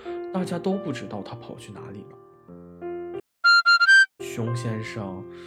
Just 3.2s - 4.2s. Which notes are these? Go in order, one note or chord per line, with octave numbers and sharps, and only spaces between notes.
F6
F6
F6
G6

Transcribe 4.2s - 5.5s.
熊先生，